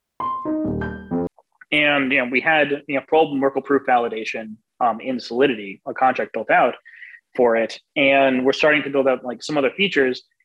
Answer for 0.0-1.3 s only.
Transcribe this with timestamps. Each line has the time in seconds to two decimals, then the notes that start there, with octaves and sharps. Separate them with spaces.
0.20 C6
0.45 D#4
0.64 D#1
0.81 G6
1.11 F2